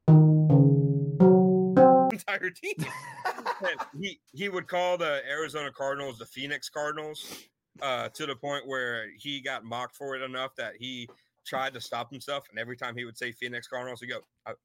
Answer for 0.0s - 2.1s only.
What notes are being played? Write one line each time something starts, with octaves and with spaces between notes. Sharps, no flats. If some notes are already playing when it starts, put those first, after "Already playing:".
D#3
C#3
F#3
C4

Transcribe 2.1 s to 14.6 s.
entire team. he he would call the Arizona Cardinals the Phoenix Cardinals uh, to the point where he got mocked for it enough that he tried to stop himself, and every time he would say Phoenix Cardinals, he go, I,